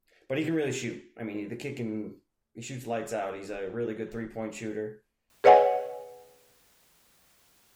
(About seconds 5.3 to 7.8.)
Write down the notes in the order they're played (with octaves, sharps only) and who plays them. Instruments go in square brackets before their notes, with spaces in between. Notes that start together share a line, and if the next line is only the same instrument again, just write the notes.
[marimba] G#4 B4 C#5 D#5 F#5 G#5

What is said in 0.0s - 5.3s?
but he can really shoot. I mean, the kid can he shoots lights out. He's a really good three point shooter.